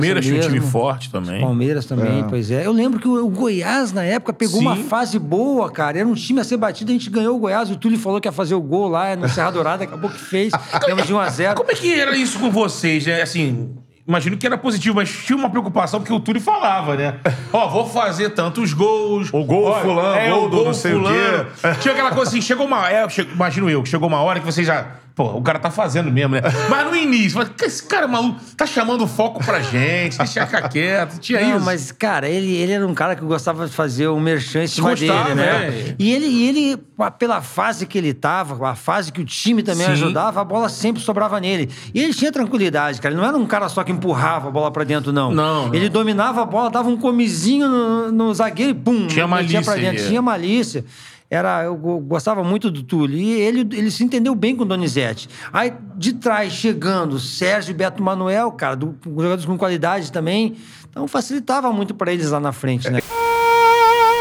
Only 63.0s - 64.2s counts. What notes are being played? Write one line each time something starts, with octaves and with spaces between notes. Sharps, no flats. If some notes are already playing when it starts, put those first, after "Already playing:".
A#4